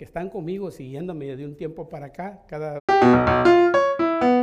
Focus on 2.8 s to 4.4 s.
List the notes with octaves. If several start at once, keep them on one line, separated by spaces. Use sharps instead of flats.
G4
B2
B1
B1
F4
C#5
E4
B3